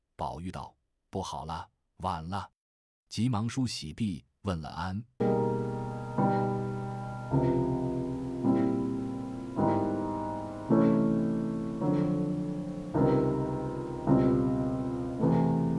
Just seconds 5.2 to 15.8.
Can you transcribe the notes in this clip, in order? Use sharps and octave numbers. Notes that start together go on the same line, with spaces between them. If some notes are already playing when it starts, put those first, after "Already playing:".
Already playing: B2 G3 A#3 D#4 G#4
B2 G3 B3 D#4
C#2 C3 F3
A#2 G3 C4 E4
G#2 D#3 G3 B3 E4
C3 E3 A3 C#4
F2 D3 F#3
C#2 C3 D#3 G3 C4
C#2 B2 G3 C4 F4
E2 C3 E3 A3